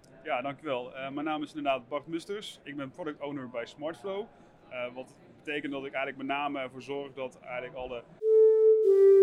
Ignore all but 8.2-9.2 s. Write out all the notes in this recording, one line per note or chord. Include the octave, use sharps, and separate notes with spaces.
A4
G4